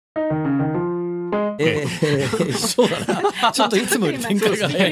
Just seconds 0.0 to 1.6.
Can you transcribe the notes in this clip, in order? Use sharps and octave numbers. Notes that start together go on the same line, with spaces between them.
D#4
D#3
C#3
D#3
F3
G#3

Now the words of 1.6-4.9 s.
えー、そうだな。ちょっといつもより展開が早い。